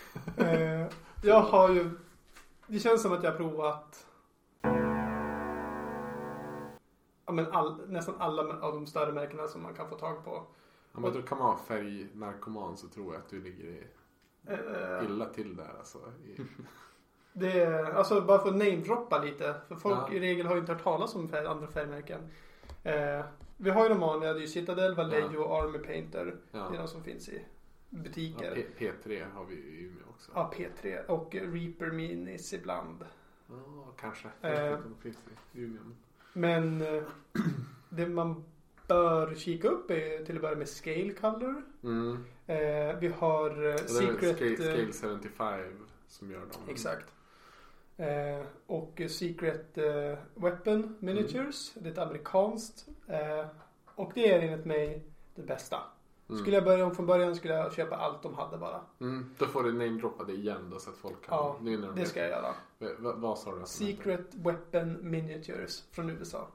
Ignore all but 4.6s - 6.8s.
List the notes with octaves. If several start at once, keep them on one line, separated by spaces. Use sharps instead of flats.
D2 B2 A3 B4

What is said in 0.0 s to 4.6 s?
eh, jag har ju, det känns som att jag har provat